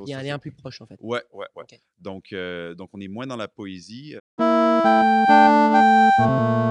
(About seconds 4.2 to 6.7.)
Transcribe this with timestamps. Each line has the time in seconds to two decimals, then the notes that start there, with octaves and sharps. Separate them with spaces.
4.39 A#3 E4
4.84 A3 G5
5.29 A3 D4
5.74 G5
6.18 A#2 A3
6.28 C3
6.38 A#2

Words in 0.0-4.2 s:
Donc il y a un lien plus proche en fait. Ouais, ouais, ouais. Donc, euh, donc, on est moins dans la poésie.